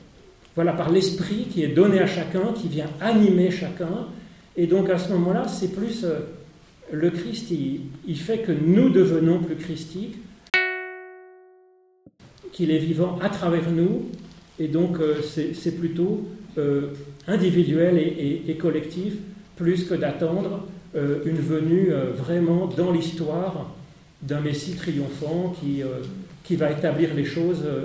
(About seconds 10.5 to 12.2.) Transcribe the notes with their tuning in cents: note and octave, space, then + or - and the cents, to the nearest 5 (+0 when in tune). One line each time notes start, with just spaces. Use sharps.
F#4 +0 E5 +10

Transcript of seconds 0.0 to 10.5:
voilà, par l'esprit qui est donné à chacun, qui vient animer chacun. Et donc à ce moment-là, c'est plus le Christ, il, il, fait que nous devenons plus christiques,